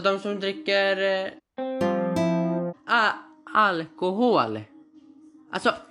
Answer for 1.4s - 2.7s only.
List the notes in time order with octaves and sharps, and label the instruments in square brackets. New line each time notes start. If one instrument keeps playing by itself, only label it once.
[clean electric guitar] C4
[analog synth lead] F3 [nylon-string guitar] G3 F4
[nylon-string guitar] E4